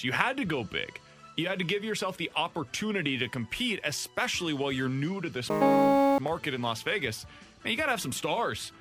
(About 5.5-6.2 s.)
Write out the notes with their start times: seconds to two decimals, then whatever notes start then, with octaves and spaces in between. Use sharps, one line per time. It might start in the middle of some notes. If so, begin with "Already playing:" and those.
Already playing: D#3 G#3
5.62 C#4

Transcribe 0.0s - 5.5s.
You had to go big. You had to give yourself the opportunity to compete, especially while you're new to this